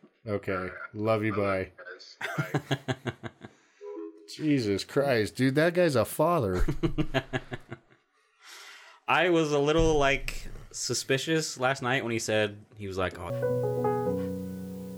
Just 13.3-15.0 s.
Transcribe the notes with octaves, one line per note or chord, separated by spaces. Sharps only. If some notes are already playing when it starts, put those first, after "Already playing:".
Already playing: B2 C#5
B4
B2
G#4
B3
G#4
F#2 B4